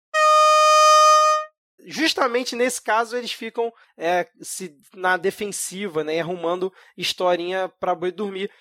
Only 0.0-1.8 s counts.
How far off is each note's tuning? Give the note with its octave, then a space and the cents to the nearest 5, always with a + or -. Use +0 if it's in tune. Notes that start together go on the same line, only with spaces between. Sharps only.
D#5 -20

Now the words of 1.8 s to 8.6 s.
Justamente nesse caso, eles ficam é, se, na defensiva, né? Arrumando historinha para boi dormir.